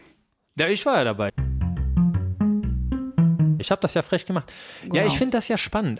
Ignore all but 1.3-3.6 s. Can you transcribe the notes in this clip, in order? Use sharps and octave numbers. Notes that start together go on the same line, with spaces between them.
C2
F2
C2
F3
F#2
G#3
B1
C4
E3
D#3